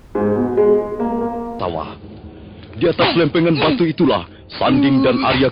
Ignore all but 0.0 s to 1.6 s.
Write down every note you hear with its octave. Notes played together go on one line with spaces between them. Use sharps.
G#2
B2
G#3
A#3
A#3